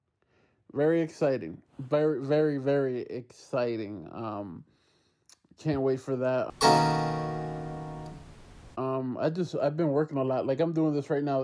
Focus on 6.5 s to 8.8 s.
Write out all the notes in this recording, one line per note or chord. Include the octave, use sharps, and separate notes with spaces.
B2 D#3 A#3 C#4 A4 C#6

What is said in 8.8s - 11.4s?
Um, I just I've been working a lot. Like I'm doing this right now.